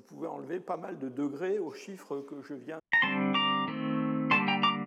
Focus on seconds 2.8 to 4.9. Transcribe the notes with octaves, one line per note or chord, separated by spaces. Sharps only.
A#5
D3 G3 C4 A5 C6
A#5 D6
D#3 A3 C4
D3 G3 A#3 A5 C6
G5 A#5
A#5 D6